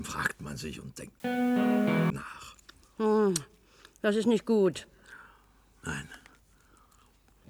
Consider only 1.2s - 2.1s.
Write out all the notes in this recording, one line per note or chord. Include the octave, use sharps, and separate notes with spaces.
B3
G#3
E3